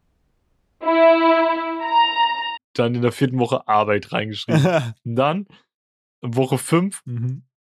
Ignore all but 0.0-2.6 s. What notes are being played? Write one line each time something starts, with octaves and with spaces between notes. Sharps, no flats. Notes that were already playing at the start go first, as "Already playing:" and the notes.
E4
A#5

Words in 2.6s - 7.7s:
dann in der vierten Woche Arbeit reingeschrieben. Und dann Woche fünf mhm.